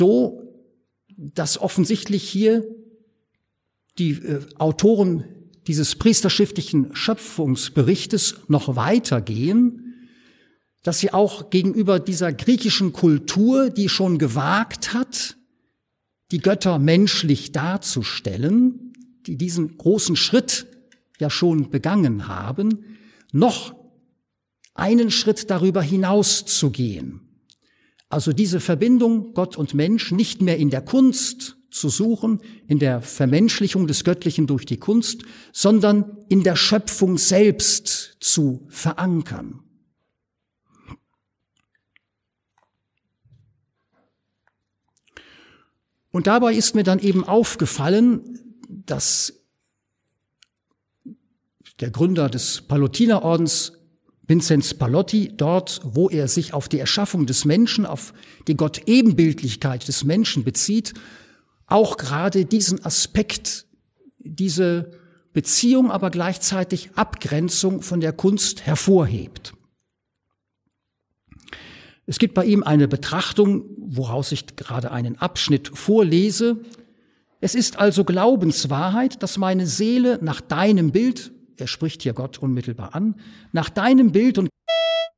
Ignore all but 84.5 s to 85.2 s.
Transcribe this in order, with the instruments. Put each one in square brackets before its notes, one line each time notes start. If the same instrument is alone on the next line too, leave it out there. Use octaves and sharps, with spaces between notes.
[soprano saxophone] E5